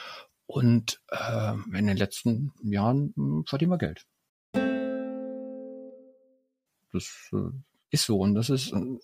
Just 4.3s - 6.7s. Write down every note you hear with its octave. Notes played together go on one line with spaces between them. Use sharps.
A3 C4